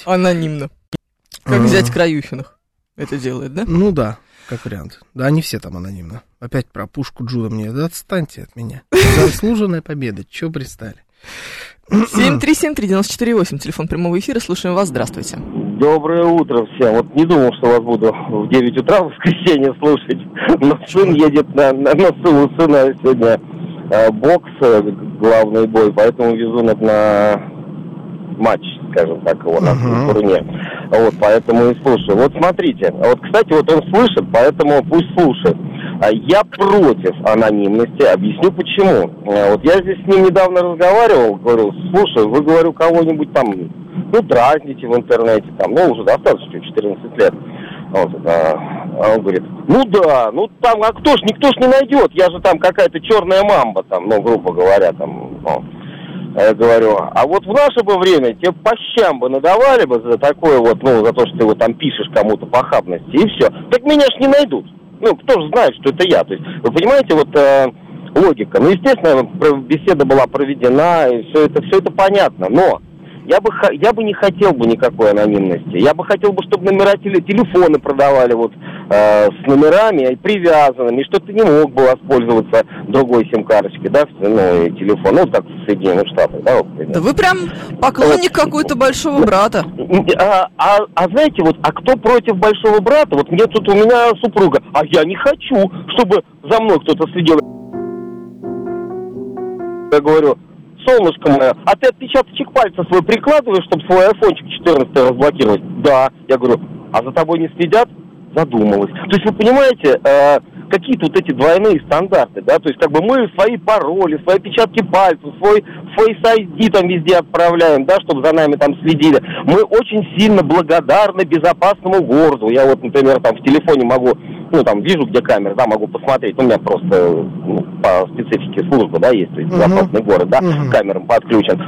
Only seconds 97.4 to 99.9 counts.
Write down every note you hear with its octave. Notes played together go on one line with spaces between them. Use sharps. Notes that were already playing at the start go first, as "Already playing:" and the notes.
Already playing: C2 B2 G3
C2 B2 G3 F4
C2 B2 G3 F4
F4
F#4
C2 B2 G3
F#4
F4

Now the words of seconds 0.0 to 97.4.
Анонимно. Как А. взять Краюхиных это делает, да? Ну да, как вариант. Да, они все там анонимно. Опять про пушку Джуда мне. Да отстаньте от меня. Заслуженная победа. Чего пристали? 7373948, телефон прямого эфира, слушаем вас, здравствуйте. Доброе утро всем. Вот не думал, что вас буду в 9 утра в воскресенье слушать. Но сын едет на, на, на сына сегодня бокс, э, главный бой, поэтому везу на, на матч, скажем так, его на турне. Вот, поэтому и слушаю. Вот смотрите, вот, кстати, вот он слышит, поэтому пусть слушает. А Я против анонимности, объясню почему. Э, Вот я здесь с ним недавно разговаривал, говорю, слушай, вы, говорю, кого-нибудь там, ну, дразните в интернете, там, ну, уже достаточно, 14 лет. Вот, а он говорит, ну да, ну там, а кто ж, никто ж не найдет, я же там какая-то черная мамба, там, ну, грубо говоря, там, ну. Я говорю, а вот в наше бы время тебе по щам бы надавали бы за такое вот, ну, за то, что ты вот там пишешь кому-то похабности, и все. Так меня ж не найдут. Ну, кто же знает, что это я. То есть, вы понимаете, вот э, логика. Ну, естественно, беседа была проведена, и все это, все это понятно, но я бы, я бы не хотел бы никакой анонимности. Я бы хотел бы, чтобы номера теле- телефоны продавали вот э, с номерами привязанными, что ты не мог бы воспользоваться другой сим-карточкой, да, в- ну, и телефон, ну, как в Соединенных Штатах, да, вот, примерно. Да вы прям поклонник какой-то большого брата. А, а, а знаете, вот, а кто против большого брата? Вот мне тут у меня супруга, а я не хочу, чтобы за мной кто-то следил.